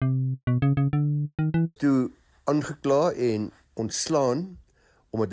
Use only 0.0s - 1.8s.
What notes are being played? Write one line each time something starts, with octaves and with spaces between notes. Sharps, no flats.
C3
B2
C#3
C#3
D3
D#3
E3